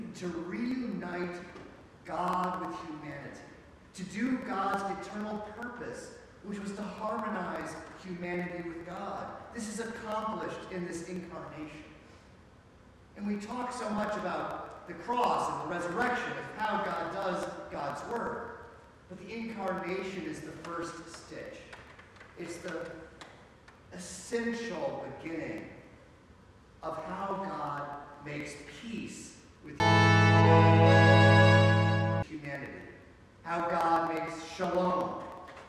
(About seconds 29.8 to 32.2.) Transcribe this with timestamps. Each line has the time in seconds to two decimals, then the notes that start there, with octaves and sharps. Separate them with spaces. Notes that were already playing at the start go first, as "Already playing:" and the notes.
Already playing: G#2 E3 A4
30.46 B4
30.85 C#5